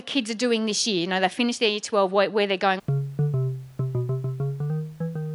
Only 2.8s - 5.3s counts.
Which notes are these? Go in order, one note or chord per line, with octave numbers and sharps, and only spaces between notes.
C#3
D3
C3
C3
B2
C3
C3
C#3
D3
D#3
E3
D#3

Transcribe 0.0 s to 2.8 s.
kids are doing this year. You know, they finished their year 12, where, where they're going